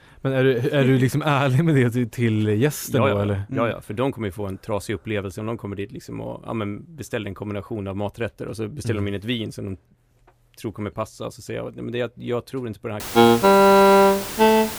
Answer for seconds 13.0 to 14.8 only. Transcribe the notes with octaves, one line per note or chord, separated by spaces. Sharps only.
A#2
G3
A3